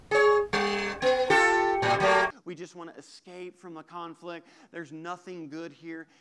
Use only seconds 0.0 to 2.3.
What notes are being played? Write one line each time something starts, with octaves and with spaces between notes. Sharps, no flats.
G#4 C#5
G3
B3
F4 G4 A4
A2 G3
F#3 A3 A#3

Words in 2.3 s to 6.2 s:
We just want to escape from the conflict. There's nothing good here.